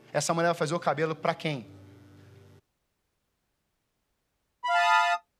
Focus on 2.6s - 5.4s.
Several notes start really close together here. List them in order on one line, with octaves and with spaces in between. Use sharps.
B5 F5 A5 D#6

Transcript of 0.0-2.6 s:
essa mulher vai fazer o cabelo para quem?